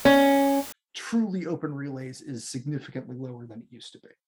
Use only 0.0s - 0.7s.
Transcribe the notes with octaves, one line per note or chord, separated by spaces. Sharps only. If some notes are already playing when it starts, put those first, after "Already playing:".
C#4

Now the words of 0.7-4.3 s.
truly open relays is significantly lower than it used to be,